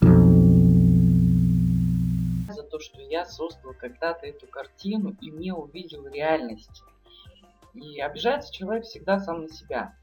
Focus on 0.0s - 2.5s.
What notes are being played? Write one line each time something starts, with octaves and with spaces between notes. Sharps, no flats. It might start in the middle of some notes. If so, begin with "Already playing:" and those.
B1 F2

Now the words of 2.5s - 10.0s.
за то, что я создал когда-то эту картину и не увидел реальности. И обижается человек всегда сам на себя.